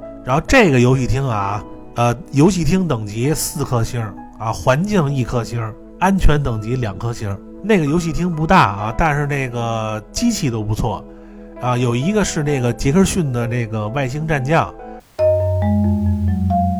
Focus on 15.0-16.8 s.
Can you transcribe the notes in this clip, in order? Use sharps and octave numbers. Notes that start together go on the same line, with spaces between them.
F#2 D#5
F#2
G#3
F2
F2
F#3
F#3 F5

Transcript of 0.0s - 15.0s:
然后这个游戏厅啊，呃，游戏厅等级四颗星啊，环境一颗星，安全等级两颗星。那个游戏厅不大啊，但是那个机器都不错啊。有一个是那个杰克逊的那个外星战将，